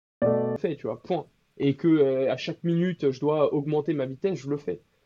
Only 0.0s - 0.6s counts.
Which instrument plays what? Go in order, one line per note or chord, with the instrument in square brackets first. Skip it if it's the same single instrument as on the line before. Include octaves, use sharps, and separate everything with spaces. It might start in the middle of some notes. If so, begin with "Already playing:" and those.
[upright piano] B2 A3 D5